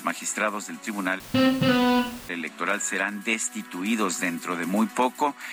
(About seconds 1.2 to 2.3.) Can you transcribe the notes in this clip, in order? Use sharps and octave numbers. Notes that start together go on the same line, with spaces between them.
C4
C4
B3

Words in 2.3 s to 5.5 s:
Electoral serán destituidos dentro de muy poco